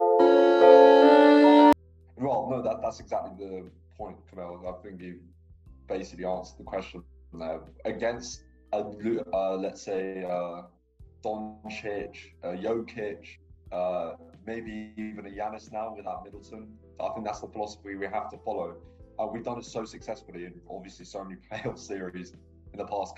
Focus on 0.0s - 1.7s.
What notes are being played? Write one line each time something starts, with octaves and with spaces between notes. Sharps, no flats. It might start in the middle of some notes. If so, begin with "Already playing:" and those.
Already playing: F4 A4 C5 F5 A5
C#4 F4
A4 C5 F5 A5
D4 A4
D5 F#5 A#5